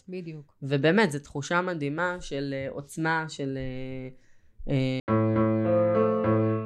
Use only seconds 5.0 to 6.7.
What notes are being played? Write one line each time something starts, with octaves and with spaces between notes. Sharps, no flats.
A2
A2
F3
A3
A2